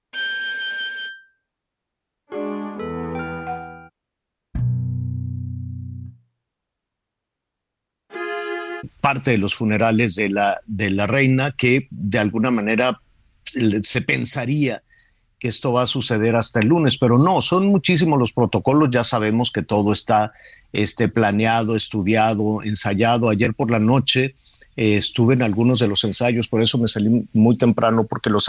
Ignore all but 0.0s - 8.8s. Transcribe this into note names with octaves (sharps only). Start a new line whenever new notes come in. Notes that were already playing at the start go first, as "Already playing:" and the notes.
G6
G#3 D4 F#4 G#4 D5
E2 B3 A4
G5 F6
F#5
F#2 B2
F4 G#4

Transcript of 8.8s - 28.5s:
parte de los funerales de la de la reina que de alguna manera se pensaría que esto va a suceder hasta el lunes, pero no, son muchísimos los protocolos, ya sabemos que todo está este, planeado, estudiado, ensayado. Ayer por la noche eh, estuve en algunos de los ensayos, por eso me salí muy temprano, porque los